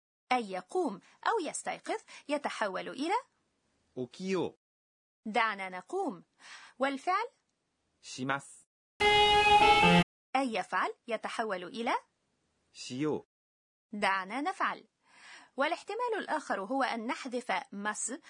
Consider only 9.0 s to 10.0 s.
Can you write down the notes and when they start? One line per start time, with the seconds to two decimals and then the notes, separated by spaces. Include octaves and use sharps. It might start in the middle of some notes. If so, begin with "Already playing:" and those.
9.01 G#4
9.62 A4
9.83 F3